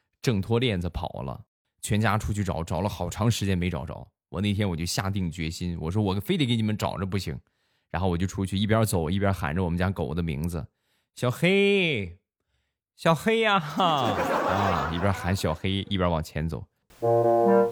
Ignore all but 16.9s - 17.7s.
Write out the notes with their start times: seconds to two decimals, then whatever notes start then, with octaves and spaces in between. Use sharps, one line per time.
17.03 A#2
17.24 A#2
17.43 G3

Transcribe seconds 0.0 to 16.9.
挣脱链子跑了，全家出去找，找了好长时间没找着。我那天我就下定决心，我说我非得给你们找着不行。然后我就出去一边走一边喊着我们家狗的名字：“小黑，小黑呀！”啊，一边喊小黑一边往前走。